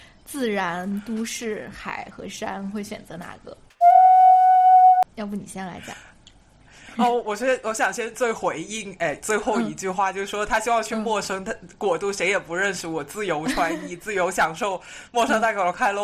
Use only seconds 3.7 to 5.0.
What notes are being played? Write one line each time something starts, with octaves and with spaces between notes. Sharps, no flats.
F5
F#5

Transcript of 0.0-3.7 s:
自然、都市、海和山，会选择哪个？